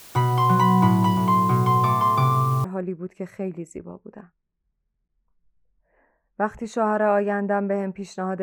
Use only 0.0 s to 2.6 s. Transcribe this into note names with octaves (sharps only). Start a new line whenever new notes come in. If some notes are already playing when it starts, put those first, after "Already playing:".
B2 B5
C6
F#3
B5
A2 B5
B5
A2
C6
B2
C6
A3 D6
C6
C3 D6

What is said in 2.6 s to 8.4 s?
حالی بود که خیلی زیبا بودم. وقتی شوهر آیندم به هم پیشنهاد